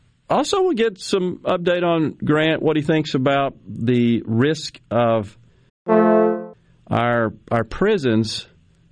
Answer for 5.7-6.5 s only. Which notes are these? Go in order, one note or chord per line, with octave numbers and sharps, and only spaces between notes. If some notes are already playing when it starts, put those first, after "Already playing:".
F3 A3